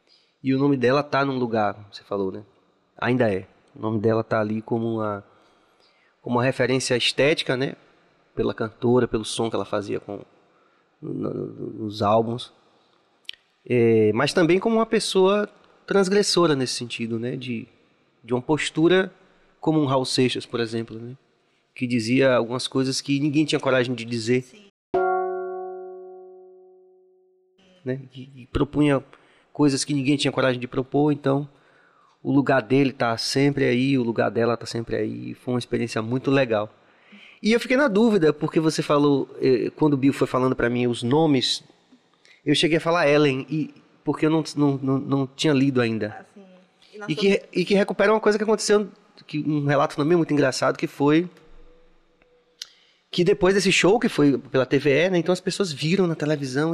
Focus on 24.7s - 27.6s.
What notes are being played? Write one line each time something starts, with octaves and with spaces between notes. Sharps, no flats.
F#4 C#5 F5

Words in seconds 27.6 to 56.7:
né? Que, que propunha coisas que ninguém tinha coragem de propor, então o lugar dele tá sempre aí, o lugar dela tá sempre aí. Foi uma experiência muito legal. E eu fiquei na dúvida, porque você falou, eh, quando o Bill foi falando pra mim os nomes, eu cheguei a falar Ellen, e, porque eu não, não, não, não tinha lido ainda. Assim, E que, e que recupera uma coisa que aconteceu, que, um relato também muito engraçado, que foi que depois desse show, que foi pela TVE, né, então as pessoas viram na televisão